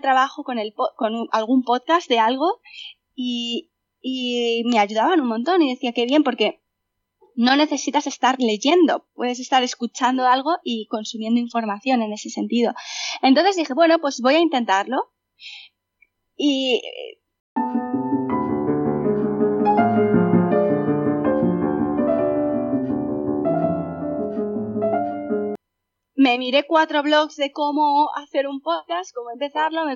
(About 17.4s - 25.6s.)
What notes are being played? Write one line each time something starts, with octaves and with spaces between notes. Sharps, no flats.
B3 A5
B3
C3
C3
D2 B5
D2
D3
D2
G#3
G#3
G#3
G#3
G#5
A2 F5
G#3
F3
F3
G#3 D5
D3
D3
D3
D2 C5
F3
D2
D2
B3 D5
E5
B2 D5
D4
B2
C3
D2
D2
D2
E3 E5
F5
F2 E5
D4
D4
G#3
G#3
A2
G#3
E5
D4 F5
D4
G#3